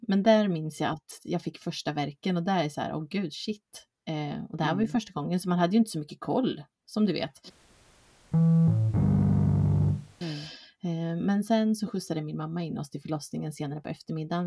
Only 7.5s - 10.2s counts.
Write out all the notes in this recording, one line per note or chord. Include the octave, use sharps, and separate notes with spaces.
E3
A2
G2 A#2 D3 G3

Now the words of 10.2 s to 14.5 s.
Mm. Eh, men sen så skjutsade min mamma in oss till förlossningen senare på eftermiddagen.